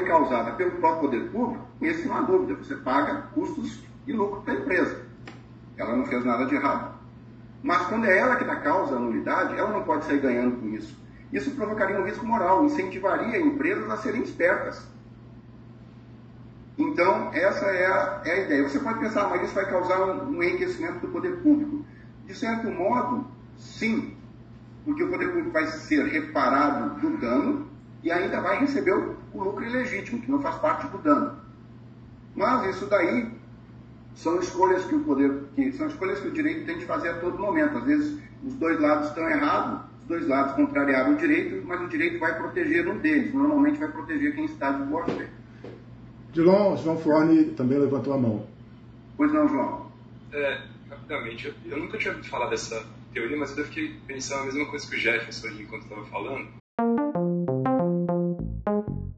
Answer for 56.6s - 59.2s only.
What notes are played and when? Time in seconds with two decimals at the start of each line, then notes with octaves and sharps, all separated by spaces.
56.79 A#3
56.98 D4
57.15 F3
57.48 C3
57.66 C4
57.79 F3
58.09 F3
58.39 A1
58.67 G#3
58.88 F#1